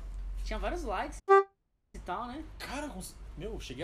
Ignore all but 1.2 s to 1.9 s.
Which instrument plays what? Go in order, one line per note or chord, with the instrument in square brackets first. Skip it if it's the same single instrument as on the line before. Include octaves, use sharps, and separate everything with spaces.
[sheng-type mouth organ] G4